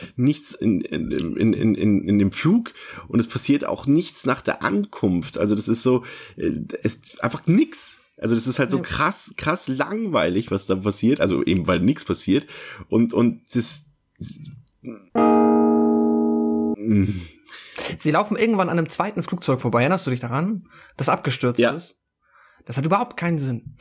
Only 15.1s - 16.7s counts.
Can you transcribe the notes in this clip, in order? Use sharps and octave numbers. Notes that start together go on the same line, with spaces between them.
A#3 D#4 G#4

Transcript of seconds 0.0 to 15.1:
nichts in, in, in, in, in, in dem Flug und es passiert auch nichts nach der Ankunft. Also das ist so, äh, es einfach nix. Also das ist halt so krass, krass langweilig, was da passiert. Also eben, weil nichts passiert. Und, und das,